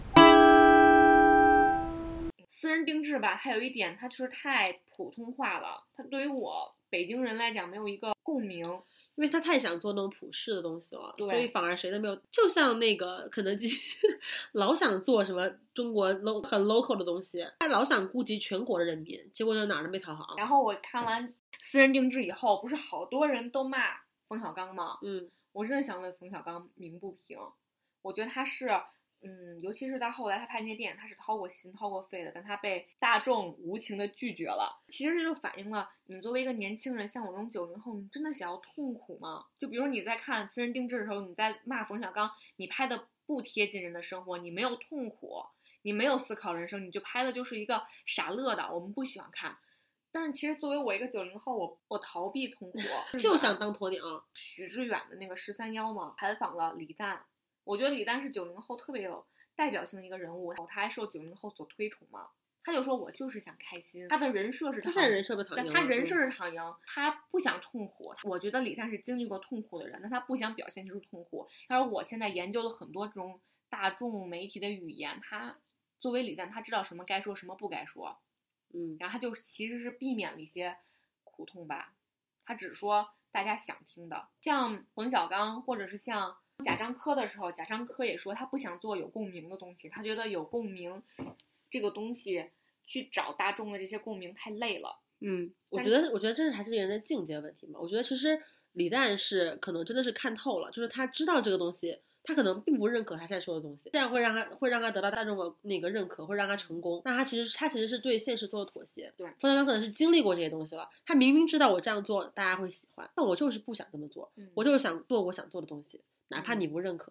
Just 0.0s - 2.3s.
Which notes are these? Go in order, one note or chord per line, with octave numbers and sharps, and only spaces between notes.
D4 E4 G#4 G5